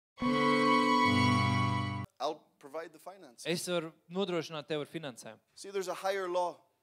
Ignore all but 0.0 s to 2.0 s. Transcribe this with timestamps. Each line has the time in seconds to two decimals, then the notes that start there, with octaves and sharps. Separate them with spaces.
0.22 D3 B3 C5 B5 C#6
1.05 G2 B2